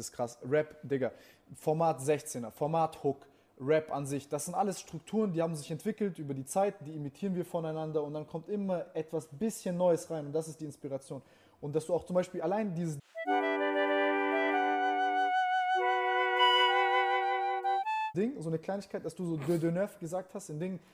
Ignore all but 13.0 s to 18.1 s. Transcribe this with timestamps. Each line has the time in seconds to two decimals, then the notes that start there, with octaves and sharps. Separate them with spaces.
13.14 E5
13.26 D4 G4 B4 F#5
13.41 E5
13.57 D5
13.73 D5
13.88 D5
14.30 E5
14.51 F#5
15.75 F#4 B4
16.38 B5
16.69 G5
17.63 G5
17.84 A5